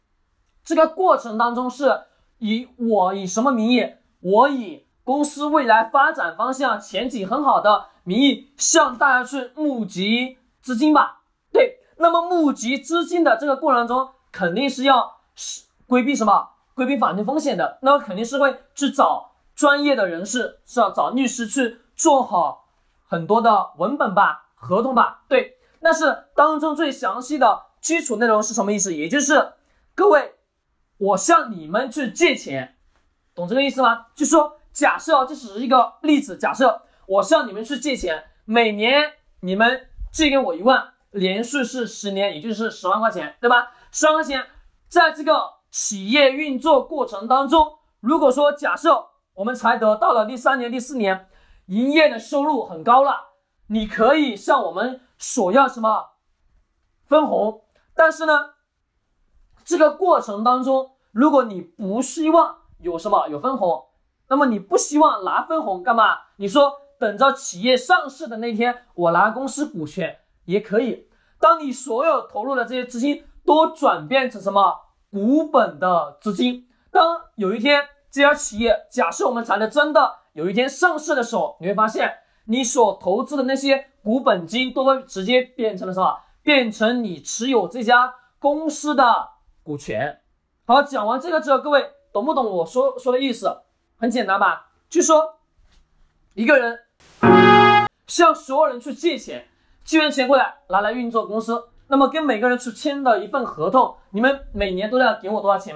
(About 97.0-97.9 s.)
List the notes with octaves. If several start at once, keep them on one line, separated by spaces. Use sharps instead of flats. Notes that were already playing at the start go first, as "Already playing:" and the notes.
A#2 F#3 G#4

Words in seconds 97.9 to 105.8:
向所有人去借钱，借完钱过来拿来运作公司，那么跟每个人去签的一份合同，你们每年都要给我多少钱？